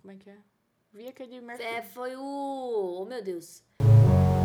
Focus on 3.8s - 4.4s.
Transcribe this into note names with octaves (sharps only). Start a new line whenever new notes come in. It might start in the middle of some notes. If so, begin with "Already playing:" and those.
Already playing: A2 C#3
F#2 F#3